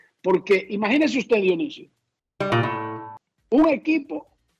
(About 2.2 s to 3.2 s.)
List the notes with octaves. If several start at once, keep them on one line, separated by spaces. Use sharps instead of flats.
G3
A#2
A2